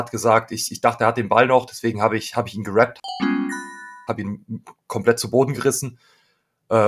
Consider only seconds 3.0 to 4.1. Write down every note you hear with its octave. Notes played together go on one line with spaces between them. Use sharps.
F#5 G5
G3 G#3 B3 C#4 F4
B5 F#6 A6 A#6